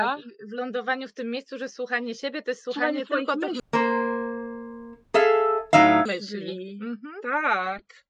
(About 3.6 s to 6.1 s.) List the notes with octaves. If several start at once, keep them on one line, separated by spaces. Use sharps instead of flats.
A#3 C5
G#4 A4 E5 F5
A2 F#3 D#4 E5 F5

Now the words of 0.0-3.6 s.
Tak, w lądowaniu w tym miejscu, że słuchanie siebie to jest słuchanie Słuchanie tylko tych